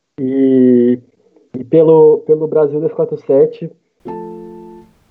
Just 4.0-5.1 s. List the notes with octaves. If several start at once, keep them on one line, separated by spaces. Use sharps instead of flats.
F3 A3 A5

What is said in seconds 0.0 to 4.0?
E e pelo, pelo Brasil 247,